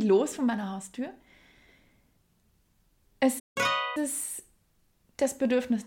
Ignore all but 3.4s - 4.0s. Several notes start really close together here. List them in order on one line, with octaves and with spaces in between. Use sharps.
C#5 B4 F#5 D#5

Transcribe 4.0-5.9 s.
ist das Bedürfnis